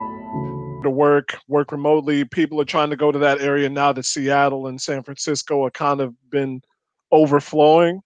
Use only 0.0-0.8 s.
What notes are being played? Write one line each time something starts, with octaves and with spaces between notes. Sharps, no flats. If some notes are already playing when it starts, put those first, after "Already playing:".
Already playing: B1 A2 A5 B5
D2 C#3 E3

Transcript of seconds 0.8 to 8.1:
to work, work remotely. People are trying to go to that area now that Seattle and San Francisco are kind of been overflowing